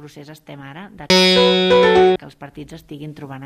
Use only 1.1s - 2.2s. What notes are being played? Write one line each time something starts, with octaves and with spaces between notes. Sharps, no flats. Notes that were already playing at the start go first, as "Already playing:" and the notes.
Already playing: F#3
B4
B4
A4
F#4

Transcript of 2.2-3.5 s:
que els partits estiguin trobant